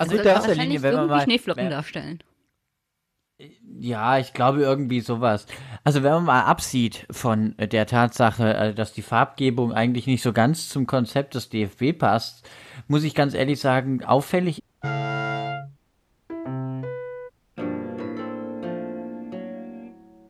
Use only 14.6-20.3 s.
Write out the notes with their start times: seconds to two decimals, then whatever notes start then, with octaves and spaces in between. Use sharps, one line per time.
14.84 A2 C#3 F5
16.30 E4
16.45 C3
16.83 B4
17.58 G2 B2 F3 A#3 D4
17.98 A2 B4
18.17 C4 A4
18.63 F3 A3
19.32 F#3